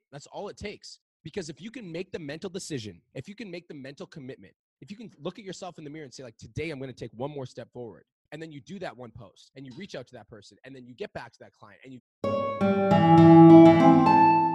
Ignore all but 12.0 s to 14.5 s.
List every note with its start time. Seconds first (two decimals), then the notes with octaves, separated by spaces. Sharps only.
12.24 C#5
12.61 G3
12.91 E3
13.18 E3
13.50 E4
13.65 E3
13.80 C4
14.06 A5